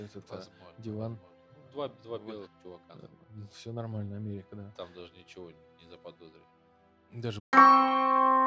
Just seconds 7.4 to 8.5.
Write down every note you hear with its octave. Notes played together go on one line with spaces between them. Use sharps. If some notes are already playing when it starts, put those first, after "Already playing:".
C4 C#6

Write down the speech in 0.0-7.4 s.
этот... а, Возможно, диван. возможно. Ну, Два, два белых чувака. Все нормально, Америка, да. Там даже ничего не заподозрили. Даже